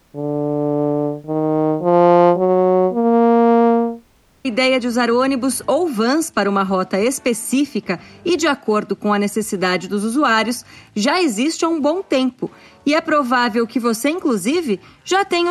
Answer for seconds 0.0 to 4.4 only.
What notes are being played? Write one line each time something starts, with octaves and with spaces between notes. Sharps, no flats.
D3
D#3
F3
F#3
A#3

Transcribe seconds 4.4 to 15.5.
ideia de usar ônibus ou vans para uma rota específica e de acordo com a necessidade dos usuários já existe há um bom tempo. E é provável que você, inclusive, já tenha